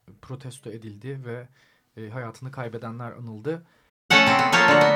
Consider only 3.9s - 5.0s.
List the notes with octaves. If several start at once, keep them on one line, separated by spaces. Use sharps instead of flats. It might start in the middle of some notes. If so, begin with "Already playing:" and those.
A3 C#4 A4 F#5
C3 C4
B3
F3 A3 A#3 F4 C#5
D3 F#4
B3